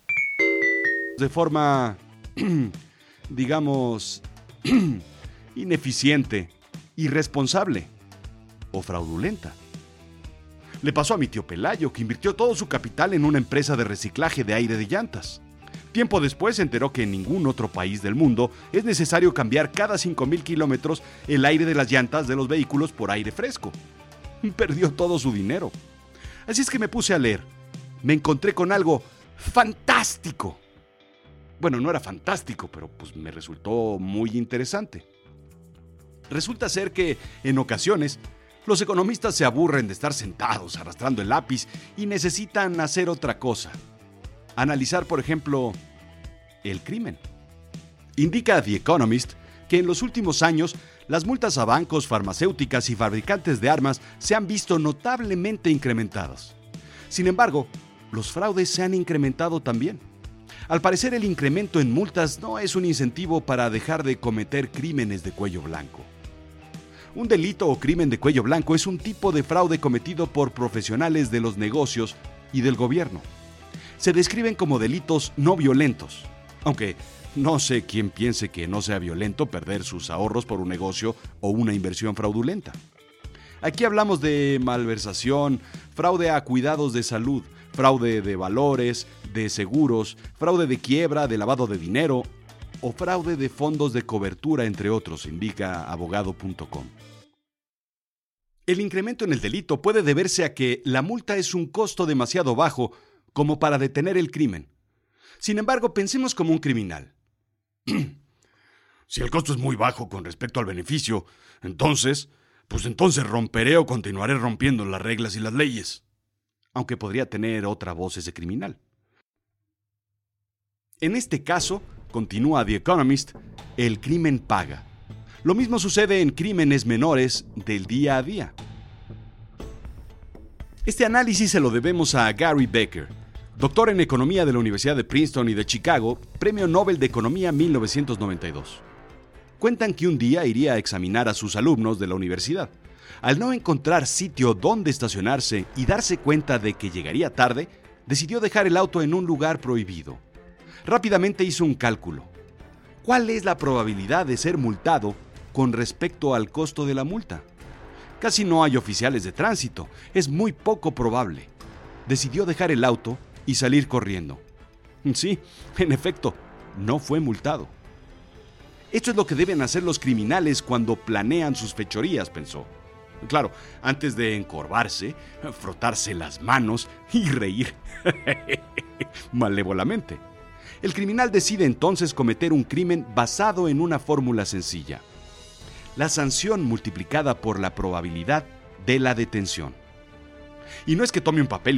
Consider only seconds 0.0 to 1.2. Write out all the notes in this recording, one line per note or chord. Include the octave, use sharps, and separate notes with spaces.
D7
C#7
E4 G4 A#4 C#5 C7
B6
A#6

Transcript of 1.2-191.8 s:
de forma, digamos, ineficiente, irresponsable o fraudulenta? Le pasó a mi tío Pelayo, que invirtió todo su capital en una empresa de reciclaje de aire de llantas. Tiempo después se enteró que en ningún otro país del mundo es necesario cambiar cada 5.000 kilómetros el aire de las llantas de los vehículos por aire fresco. Perdió todo su dinero. Así es que me puse a leer. Me encontré con algo fantástico. Bueno, no era fantástico, pero pues me resultó muy interesante. Resulta ser que, en ocasiones, los economistas se aburren de estar sentados arrastrando el lápiz y necesitan hacer otra cosa. Analizar, por ejemplo, el crimen. Indica The Economist que en los últimos años las multas a bancos, farmacéuticas y fabricantes de armas se han visto notablemente incrementadas. Sin embargo, los fraudes se han incrementado también. Al parecer el incremento en multas no es un incentivo para dejar de cometer crímenes de cuello blanco. Un delito o crimen de cuello blanco es un tipo de fraude cometido por profesionales de los negocios y del gobierno. Se describen como delitos no violentos, aunque no sé quién piense que no sea violento perder sus ahorros por un negocio o una inversión fraudulenta. Aquí hablamos de malversación, fraude a cuidados de salud, fraude de valores, de seguros, fraude de quiebra, de lavado de dinero o fraude de fondos de cobertura, entre otros, indica abogado.com. El incremento en el delito puede deberse a que la multa es un costo demasiado bajo como para detener el crimen. Sin embargo, pensemos como un criminal. si el costo es muy bajo con respecto al beneficio, entonces, pues entonces romperé o continuaré rompiendo las reglas y las leyes. Aunque podría tener otra voz ese criminal. En este caso, continúa The Economist, el crimen paga. Lo mismo sucede en crímenes menores del día a día. Este análisis se lo debemos a Gary Becker, Doctor en Economía de la Universidad de Princeton y de Chicago, Premio Nobel de Economía 1992. Cuentan que un día iría a examinar a sus alumnos de la universidad. Al no encontrar sitio donde estacionarse y darse cuenta de que llegaría tarde, decidió dejar el auto en un lugar prohibido. Rápidamente hizo un cálculo. ¿Cuál es la probabilidad de ser multado con respecto al costo de la multa? Casi no hay oficiales de tránsito, es muy poco probable. Decidió dejar el auto y salir corriendo. Sí, en efecto, no fue multado. Esto es lo que deben hacer los criminales cuando planean sus fechorías, pensó. Claro, antes de encorvarse, frotarse las manos y reír malévolamente. El criminal decide entonces cometer un crimen basado en una fórmula sencilla. La sanción multiplicada por la probabilidad de la detención. Y no es que tome un papel